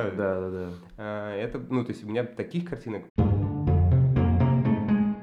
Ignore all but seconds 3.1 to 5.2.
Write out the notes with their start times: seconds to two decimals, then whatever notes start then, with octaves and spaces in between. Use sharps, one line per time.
3.18 G2 A3
3.42 D3
3.67 F2
3.91 C3
4.16 F2 A#3
4.40 C3 A#3
4.65 G#2 A3
4.88 G#3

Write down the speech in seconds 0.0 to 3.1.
Круто. Да, да, да. А, это, ну, то есть у меня таких картинок